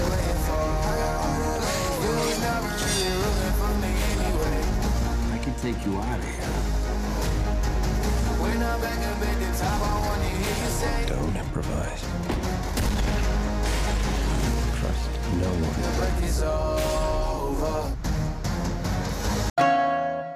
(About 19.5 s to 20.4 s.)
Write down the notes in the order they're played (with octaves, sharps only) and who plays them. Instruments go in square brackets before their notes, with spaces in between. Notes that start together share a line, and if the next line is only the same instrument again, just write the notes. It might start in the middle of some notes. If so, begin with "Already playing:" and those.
[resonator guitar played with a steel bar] E2 C#4 C#5 [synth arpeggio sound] F5